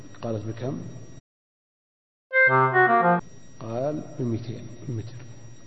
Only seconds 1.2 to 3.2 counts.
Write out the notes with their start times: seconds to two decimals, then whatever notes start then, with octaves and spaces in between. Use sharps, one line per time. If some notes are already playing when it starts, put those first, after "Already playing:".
2.34 C5
2.49 C3
2.73 F#4
2.88 A#3
3.02 F3